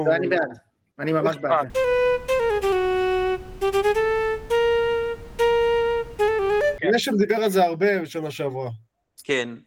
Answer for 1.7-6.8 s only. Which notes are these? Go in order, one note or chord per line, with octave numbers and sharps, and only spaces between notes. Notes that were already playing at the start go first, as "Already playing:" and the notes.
C5
B4
C5
A#4
G#4
G4
F#4
G4
G4
G#4
A4
A#4
A#4
G#4
A4
G4
G#4
D5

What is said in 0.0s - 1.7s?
זה אני בעד. אני ממש אה, בעד זה.